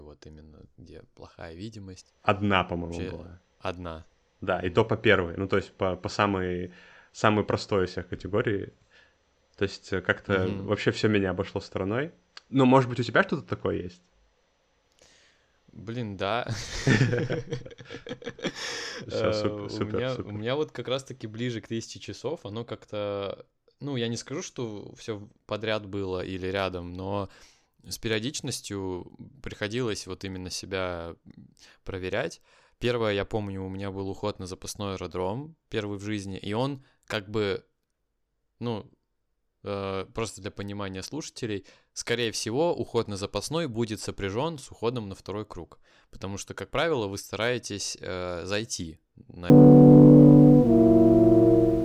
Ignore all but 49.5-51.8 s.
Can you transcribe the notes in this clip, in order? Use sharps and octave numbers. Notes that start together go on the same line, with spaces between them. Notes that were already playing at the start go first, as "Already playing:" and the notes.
Already playing: D3 F#3 B3
A#2 F#3 A#3 E4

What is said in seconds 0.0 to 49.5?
вот именно, где плохая видимость? Одна, по-моему, Вообще была. Одна. Да, и то по первой. Ну, то есть по, по самой, самой простой из всех категорий. То есть э, как-то mm-hmm. вообще все меня обошло стороной. Ну, может быть, у тебя что-то такое есть? Блин, да. Супер, У меня вот как раз-таки ближе к тысяче часов, оно как-то... Ну, я не скажу, что все подряд было или рядом, но с периодичностью приходилось вот именно себя проверять. Первое, я помню, у меня был уход на запасной аэродром, первый в жизни, и он как бы, ну, Э, просто для понимания слушателей, скорее всего, уход на запасной будет сопряжен с уходом на второй круг. Потому что, как правило, вы стараетесь э, зайти на